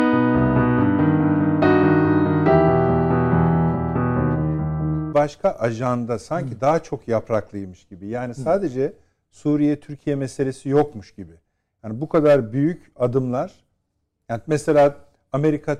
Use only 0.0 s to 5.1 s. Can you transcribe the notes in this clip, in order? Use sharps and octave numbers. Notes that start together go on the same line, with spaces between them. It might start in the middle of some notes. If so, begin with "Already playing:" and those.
Already playing: B3 D#4
B2
C2
B2
G2
D#3
G2
D#3
G2 D#4 F#4
D#3
G2
D#3
E2 E4 G4
B2
E2
B2
E2
B2
E2
B2
D#2
D#3
D#2
D#3